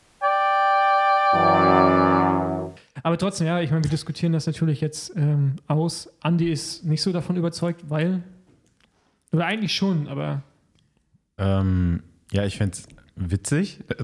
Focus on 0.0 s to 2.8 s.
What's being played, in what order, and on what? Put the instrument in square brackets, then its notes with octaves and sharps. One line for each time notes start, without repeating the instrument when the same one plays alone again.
[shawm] D5 [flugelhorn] G5
[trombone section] F#2 E3